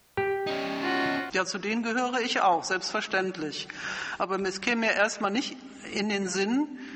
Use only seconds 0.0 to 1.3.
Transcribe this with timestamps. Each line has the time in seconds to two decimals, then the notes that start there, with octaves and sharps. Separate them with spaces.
0.17 G4
0.47 C#4 D#4
0.81 F4 F#4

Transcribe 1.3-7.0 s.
Ja, zu denen gehöre ich auch, selbstverständlich. Aber es käme mir erstmal nicht in den Sinn,